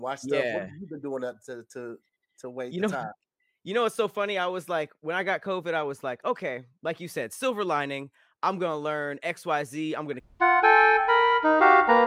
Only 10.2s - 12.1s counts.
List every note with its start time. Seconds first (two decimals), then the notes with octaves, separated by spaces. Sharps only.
10.41 F4 F#5
10.63 A4 G5 G#5
11.08 A#4 B5
11.44 D#4
11.60 F#4 G4 F5
11.88 A#3 B4 A#5